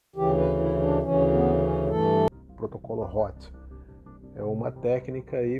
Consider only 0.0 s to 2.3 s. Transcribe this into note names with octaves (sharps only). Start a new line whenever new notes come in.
D2 C#3 E3 G4
B4
E4
D4
D2 C#3 E3 C#4
B3
C#4
G2 E3 A3 A4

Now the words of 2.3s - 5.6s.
protocolo HOT? É uma técnica aí